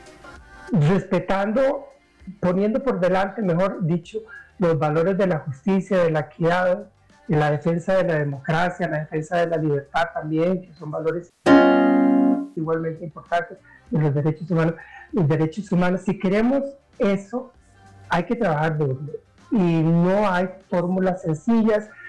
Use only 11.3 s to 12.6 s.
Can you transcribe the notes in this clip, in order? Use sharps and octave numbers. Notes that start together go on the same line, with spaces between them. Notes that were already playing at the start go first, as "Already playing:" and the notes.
G3 B3 C#4 F4 D#5 F5